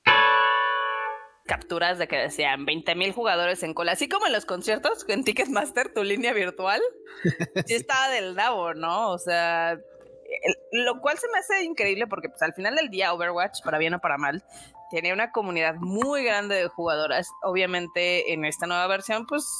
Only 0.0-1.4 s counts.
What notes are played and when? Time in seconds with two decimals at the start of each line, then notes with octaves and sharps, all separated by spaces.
0.07 A4 B4 C#5 D5